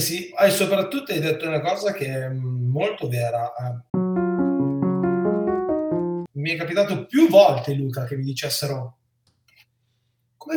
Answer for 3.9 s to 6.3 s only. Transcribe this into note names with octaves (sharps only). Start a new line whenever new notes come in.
F#3
F4
C#4
C#3
F#3
F4
G#3
F#4
D#4
F3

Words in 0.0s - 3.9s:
sì, e soprattutto hai detto una cosa che è molto vera. Eh,